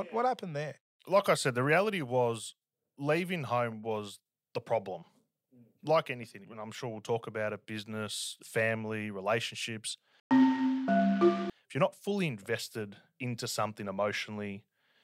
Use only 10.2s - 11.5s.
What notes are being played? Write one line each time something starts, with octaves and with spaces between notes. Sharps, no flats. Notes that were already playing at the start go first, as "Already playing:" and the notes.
C4
G3
F4